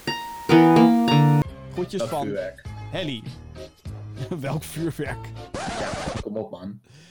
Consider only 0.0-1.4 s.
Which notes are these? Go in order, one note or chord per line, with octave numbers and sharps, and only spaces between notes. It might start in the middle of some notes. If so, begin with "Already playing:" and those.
A#5
E3 B3 A#4
A#3
D3 A#5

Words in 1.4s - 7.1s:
Groetjes van vuurwerk. Helly. Welk vuurwerk? Kom op, man.